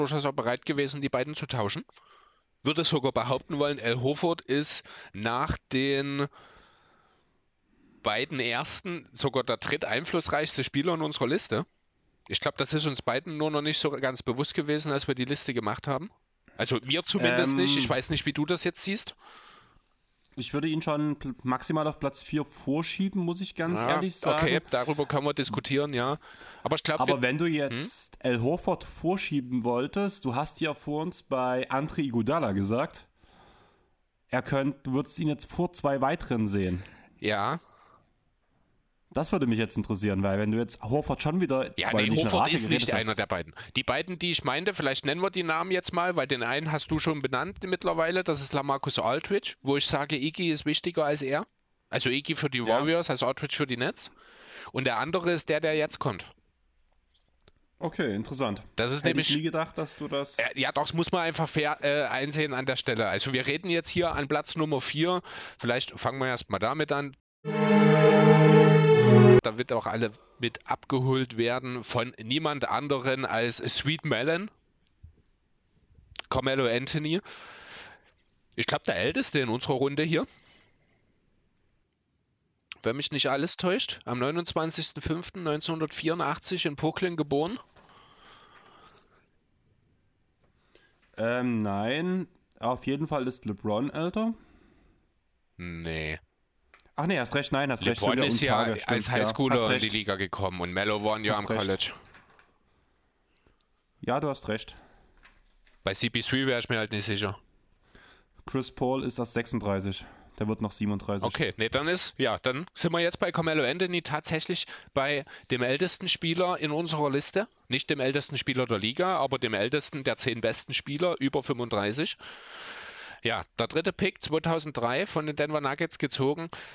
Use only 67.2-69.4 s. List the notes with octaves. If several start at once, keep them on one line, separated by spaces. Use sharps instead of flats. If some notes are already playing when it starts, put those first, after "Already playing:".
D#3 G#3 A4
A4
B2 G#3 F#4